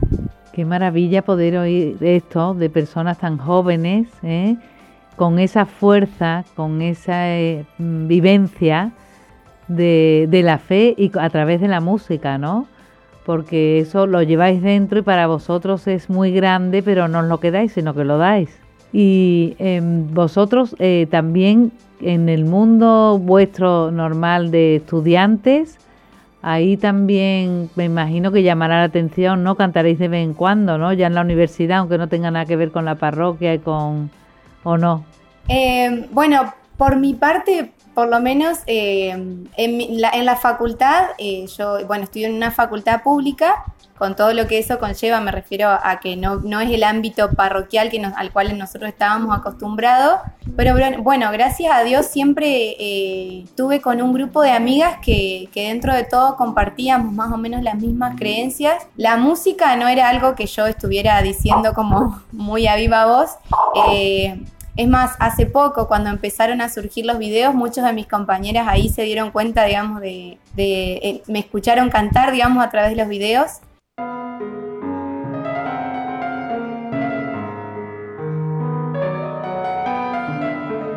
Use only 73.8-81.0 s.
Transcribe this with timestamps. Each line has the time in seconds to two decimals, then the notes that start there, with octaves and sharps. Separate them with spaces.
73.98 B3 F5
74.40 G#3
74.82 F#2
75.24 C#3
75.34 D#5
75.45 E5
75.55 F5
75.66 C4 F#5
75.94 F#5
76.08 C4
76.22 F5
76.50 A#3 F5
76.92 C#3 E5
77.01 F5
77.10 E5
77.34 G#2
77.76 G#3
78.18 D#3
78.60 B3
78.94 C#5
79.02 F#3 D5
79.23 D#5
79.44 F#3 F#5
79.64 F#5
79.86 B3 G5
80.13 F5
80.28 D3
80.41 E5
80.70 A3
80.81 D#5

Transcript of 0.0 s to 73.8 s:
Qué maravilla poder oír esto de personas tan jóvenes, ¿eh? con esa fuerza, con esa vivencia de, la fe y a través de la música, ¿no? Porque eso lo lleváis dentro y para vosotros es muy grande, pero no os lo quedáis, sino que lo dais. Y em, vosotros eh, también en el mundo vuestro normal de estudiantes, ahí también me imagino que llamará la atención, ¿no? Cantaréis de vez en cuando, ¿no? Ya en la universidad, aunque no tenga nada que ver con la parroquia y con... ¿o no? Eh, bueno, por mi parte, por lo menos eh, en, la, en, la, facultad, eh, yo, bueno, estudio en una facultad pública, con todo lo que eso conlleva, me refiero a que no, no es el ámbito parroquial que nos, al cual nosotros estábamos acostumbrados, pero bueno, gracias a Dios siempre eh, tuve con un grupo de amigas que, que, dentro de todo compartíamos más o menos las mismas creencias. La música no era algo que yo estuviera diciendo como muy a viva voz. Es más, hace poco, cuando empezaron a surgir los videos, muchos de mis compañeras ahí se dieron cuenta, digamos, de, eh, me escucharon cantar, digamos, a través de los videos.